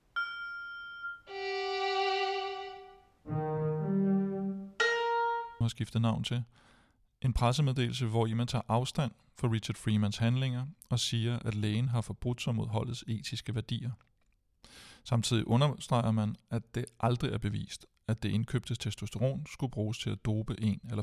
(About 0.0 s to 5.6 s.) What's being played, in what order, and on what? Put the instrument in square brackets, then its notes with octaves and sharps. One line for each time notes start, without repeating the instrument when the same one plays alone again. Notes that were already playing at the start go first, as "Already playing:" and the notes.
[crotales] F6
[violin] G4 F#5
[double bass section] D#3
G3
[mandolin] A#4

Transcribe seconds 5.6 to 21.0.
har skiftet navn til, en pressemeddelelse, hvor I man tager afstand for Richard Freemans handlinger og siger, at lægen har forbrudt sig mod holdets etiske værdier. Samtidig understreger man, at det aldrig er bevist, at det indkøbte testosteron skulle bruges til at dope en eller